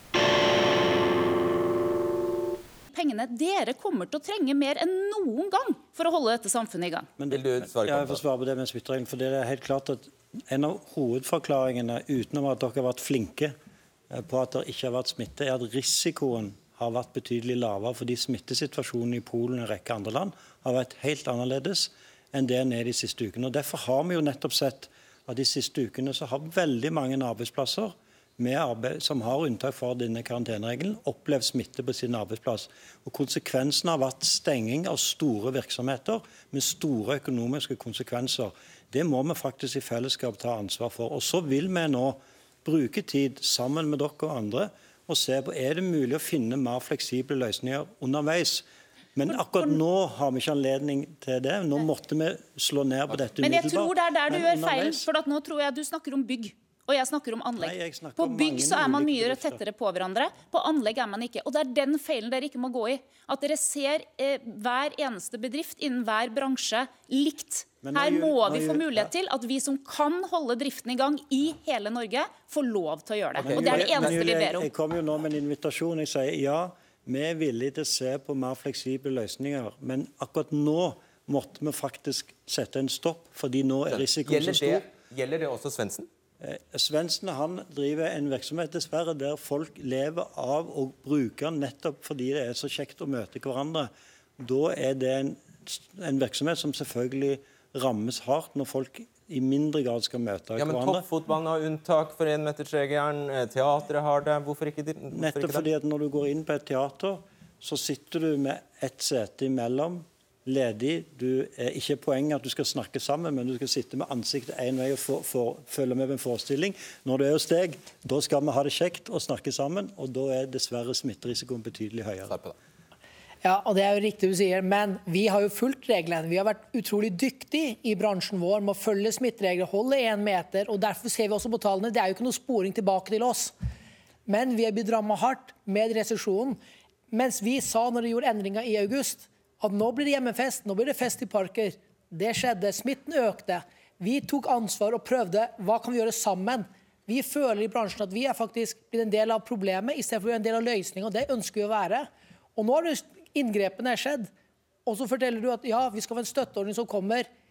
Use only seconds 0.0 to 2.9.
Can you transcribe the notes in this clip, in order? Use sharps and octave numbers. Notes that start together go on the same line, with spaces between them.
F4 F#4 A4 C5 D5